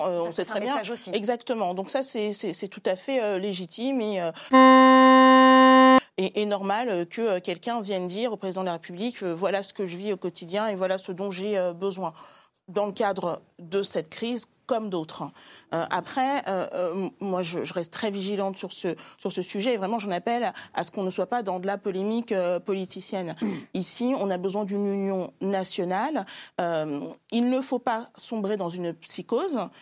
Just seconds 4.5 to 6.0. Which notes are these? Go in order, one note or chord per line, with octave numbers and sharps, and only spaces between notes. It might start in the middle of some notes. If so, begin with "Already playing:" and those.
C4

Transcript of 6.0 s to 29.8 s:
et, et, normal euh, que quelqu'un vienne dire au président de la République voilà ce que je vis au quotidien et voilà ce dont j'ai besoin dans le cadre de cette crise comme d'autres. après, moi, je, reste très vigilante sur ce sur ce sujet et vraiment, j'en appelle à ce qu'on ne soit pas dans de la polémique politicienne. Ici, on a besoin d'une union nationale. il ne faut pas sombrer dans une psychose